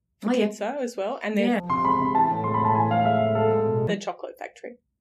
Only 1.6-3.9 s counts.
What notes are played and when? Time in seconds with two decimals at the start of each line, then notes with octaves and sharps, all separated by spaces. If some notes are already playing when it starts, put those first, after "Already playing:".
Already playing: F3
1.69 C3 C6
1.84 G#3 B5
2.00 C3
2.15 E3 A5
2.30 A2
2.44 G#3 C6
2.54 B5
2.61 A2 A5
2.75 E3 G#5
2.90 A2 F5
3.05 G#3 E5
3.20 A2
3.35 G#3 A4
3.50 G#3
3.66 B2